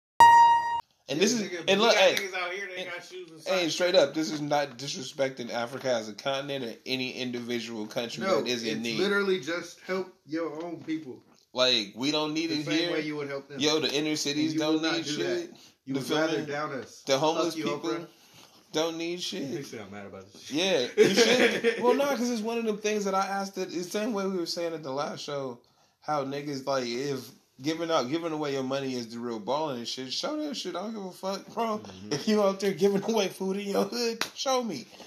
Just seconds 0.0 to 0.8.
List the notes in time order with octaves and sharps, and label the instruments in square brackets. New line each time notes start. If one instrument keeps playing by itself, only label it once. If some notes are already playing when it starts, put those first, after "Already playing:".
[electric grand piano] A#5